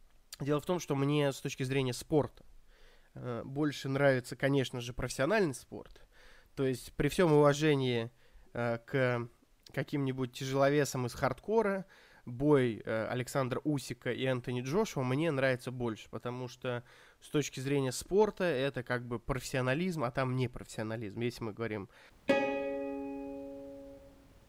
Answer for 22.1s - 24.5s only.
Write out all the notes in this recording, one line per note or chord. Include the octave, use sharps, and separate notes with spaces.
C#4 G#4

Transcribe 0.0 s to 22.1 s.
Дело в том, что мне с точки зрения спорта больше нравится, конечно же, профессиональный спорт. То есть при всем уважении э, к каким-нибудь тяжеловесам из хардкора, бой э, Александра Усика и Антони Джошуа мне нравится больше, потому что с точки зрения спорта это как бы профессионализм, а там не профессионализм, если мы говорим